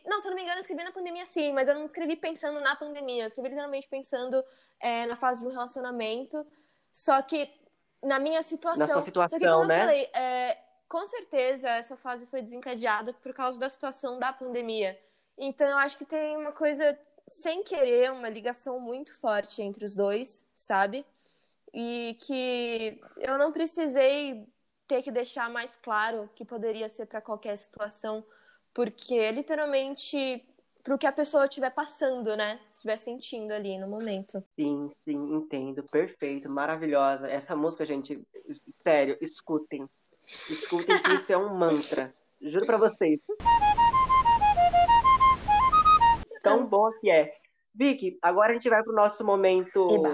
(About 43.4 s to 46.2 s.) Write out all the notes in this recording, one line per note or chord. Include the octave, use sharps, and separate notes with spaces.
A#5
G#5
A#5
C6
C6
A#5
G#5
F5
F5
A#5
C6
C6
G#5
C6
D#6
D#6
A#5